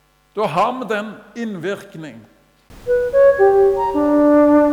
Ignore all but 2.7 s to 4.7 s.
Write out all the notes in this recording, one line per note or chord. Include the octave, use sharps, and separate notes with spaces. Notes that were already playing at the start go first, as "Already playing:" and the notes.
B4
C#5
G4
A#5
D4